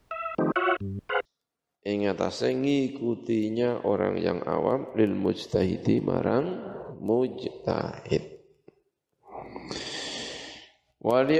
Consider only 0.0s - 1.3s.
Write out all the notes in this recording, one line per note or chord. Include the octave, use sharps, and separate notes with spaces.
E5
D#3 F3 A3 C4 D#4 G4
F4 F#4 C#5 E5 F#5
G2
G#4 B4 C5 F5 F#5